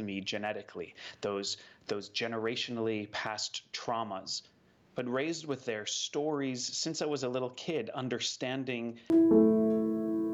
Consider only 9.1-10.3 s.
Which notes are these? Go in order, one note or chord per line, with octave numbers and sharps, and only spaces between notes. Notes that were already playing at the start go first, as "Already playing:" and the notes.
Already playing: E4
A3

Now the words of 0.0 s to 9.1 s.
me genetically, those those generationally passed traumas, but raised with their stories since I was a little kid, understanding